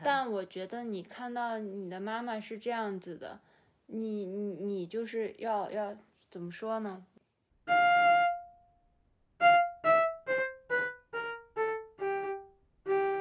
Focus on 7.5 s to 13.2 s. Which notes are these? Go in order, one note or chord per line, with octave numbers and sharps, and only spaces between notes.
F5
F5
E5
C5
B4
A#4
A4
G4
G4